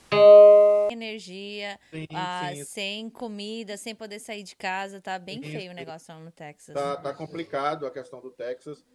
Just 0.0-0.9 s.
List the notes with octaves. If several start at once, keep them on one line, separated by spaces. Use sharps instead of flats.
G#3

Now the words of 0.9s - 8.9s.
energia, sim, ah, sim. sem comida, sem poder sair de casa. Tá bem sim, feio o negócio lá no Texas. Tá, tá complicado a questão do Texas.